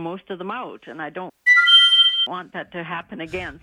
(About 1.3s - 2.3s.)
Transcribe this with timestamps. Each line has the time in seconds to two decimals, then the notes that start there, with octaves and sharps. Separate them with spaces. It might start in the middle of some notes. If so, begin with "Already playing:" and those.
1.47 B6
1.57 F6
1.67 G7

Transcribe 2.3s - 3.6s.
want that to happen again.